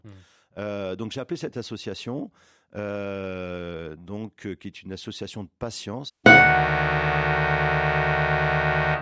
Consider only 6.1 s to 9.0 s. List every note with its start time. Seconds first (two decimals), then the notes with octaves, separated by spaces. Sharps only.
6.26 D2 D#3 F#4 F#5